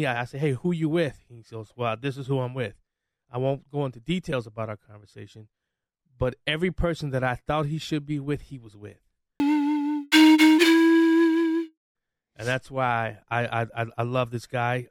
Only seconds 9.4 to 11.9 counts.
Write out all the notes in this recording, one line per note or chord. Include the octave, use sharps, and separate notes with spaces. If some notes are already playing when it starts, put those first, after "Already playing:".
Already playing: D4
D#4
D#4
F4
E4